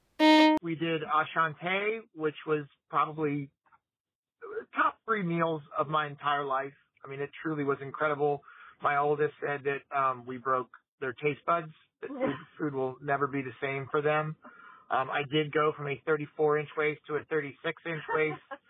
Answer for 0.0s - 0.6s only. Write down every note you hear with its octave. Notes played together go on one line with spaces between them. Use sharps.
D#4